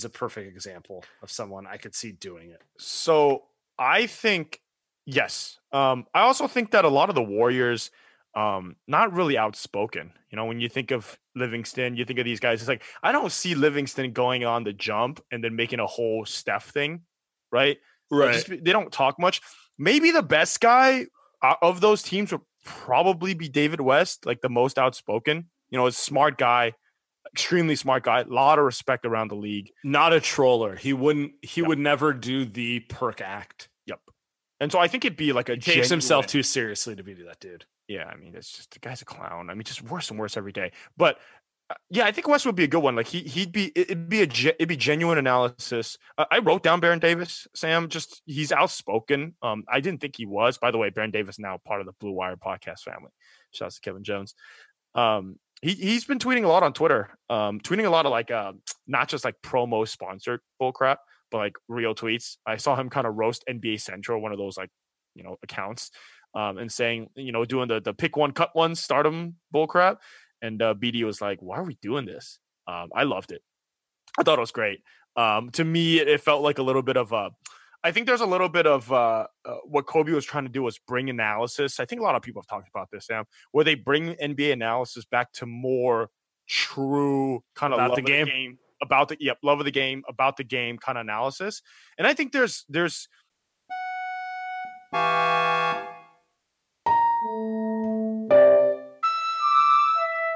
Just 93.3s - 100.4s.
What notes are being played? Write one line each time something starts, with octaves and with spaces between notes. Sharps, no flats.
F#5
E3 G4 F5 G#5 A5 C#6
A#5
A3
C3 D5
E6
D6
E5